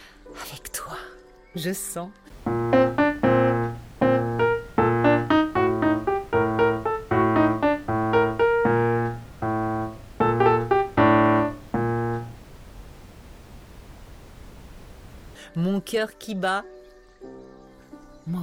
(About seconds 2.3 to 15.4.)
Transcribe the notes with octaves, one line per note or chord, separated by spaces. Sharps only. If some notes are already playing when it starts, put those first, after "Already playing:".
A#2
C4
D4
A#2 C4
A#2 C4
A#4
A#2 A4
D4
D#4
A2 F#4
D#4
G4
A2 A#4
A#4
A4
A2 F#4
D#4
D4
A2
A#4
A#4
A#2
A2
A#2 A4
G4
A4
G4
A2 D4
A#2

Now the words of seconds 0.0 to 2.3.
Avec toi, je sens